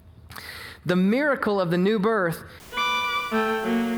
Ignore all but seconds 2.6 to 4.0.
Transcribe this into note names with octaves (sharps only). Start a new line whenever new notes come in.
B4 D6
A3 G5
F#3 A#3